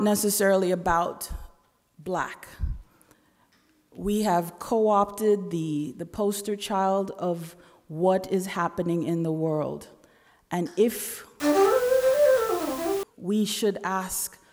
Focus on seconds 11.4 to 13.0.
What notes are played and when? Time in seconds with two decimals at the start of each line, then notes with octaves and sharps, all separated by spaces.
11.41 D4
11.53 G4
11.65 A4
11.72 C5
11.77 B4
11.89 C5
12.01 C5
12.14 D5
12.25 C5
12.37 A4
12.50 F4
12.59 E4
12.63 D4
12.67 C4
12.77 E4
12.86 G4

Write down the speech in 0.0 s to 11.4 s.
necessarily about black. We have co opted the, the poster child of what is happening in the world. And if